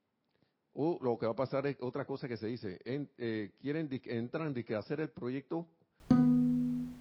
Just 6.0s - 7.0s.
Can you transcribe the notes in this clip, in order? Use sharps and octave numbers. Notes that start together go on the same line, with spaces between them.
D#3 B3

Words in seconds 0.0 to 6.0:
O lo que va a pasar es otra cosa que se dice, eh, quieren entran de que hacer el proyecto,